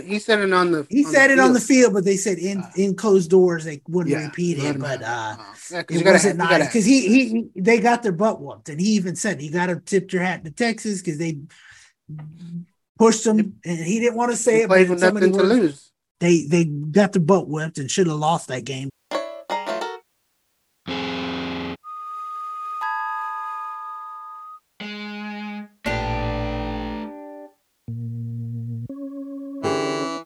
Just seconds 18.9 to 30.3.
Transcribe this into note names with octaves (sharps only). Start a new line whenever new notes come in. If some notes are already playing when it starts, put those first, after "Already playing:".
D4 E4 C#5
G3 G#4 A#5
E3 F#3 A3 F4
F#4 A4 A#4
F2 C4 G#4
D#6
A5 B5 G#6
G#3
A1 A#2 A3 D4 G4 B4
A#2
C#4
D3 E3 G4 G#4